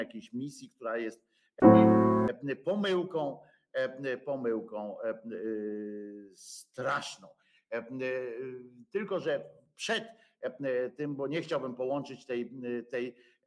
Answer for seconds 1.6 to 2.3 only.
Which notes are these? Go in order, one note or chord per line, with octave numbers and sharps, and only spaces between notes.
A2 F#3 C4 F#4